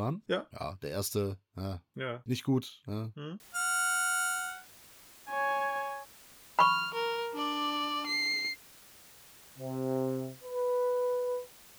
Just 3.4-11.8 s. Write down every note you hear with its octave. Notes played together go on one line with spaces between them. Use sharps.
F#5 F6
C#5 G#5
B5 C#6 F6
A#4
D4 D5
C7
C3
B4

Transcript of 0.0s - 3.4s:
waren. Ja. Ja, der erste ja, ja. Nicht gut, ja. hm.